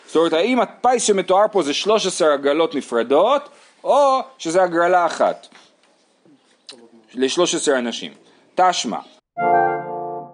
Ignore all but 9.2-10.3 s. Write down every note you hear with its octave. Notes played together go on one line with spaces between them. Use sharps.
D3 F3 A#3 F5
G5
F5
D3 F3 A#3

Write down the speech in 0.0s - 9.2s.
זאת אומרת, האם הפיס שמתואר פה זה 13 הגרלות נפרדות, או שזה הגרלה אחת ל-13 אנשים. תשמע,